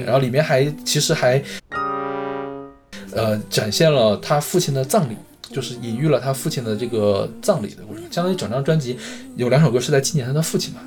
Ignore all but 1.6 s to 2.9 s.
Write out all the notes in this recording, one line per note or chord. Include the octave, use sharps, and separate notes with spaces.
C#3 G3 D#6 F6 A#6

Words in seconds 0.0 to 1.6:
嗯然后里面还其实还